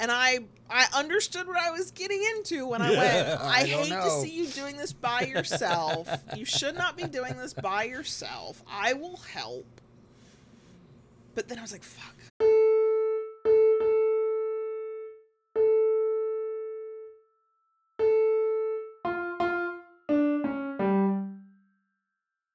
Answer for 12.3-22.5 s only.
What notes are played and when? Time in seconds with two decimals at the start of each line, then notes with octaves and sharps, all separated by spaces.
12.40 A4
13.45 A4
13.80 A4
15.56 A4
17.99 A4
19.05 F4
19.40 F4
20.09 D4
20.44 C#4
20.79 G3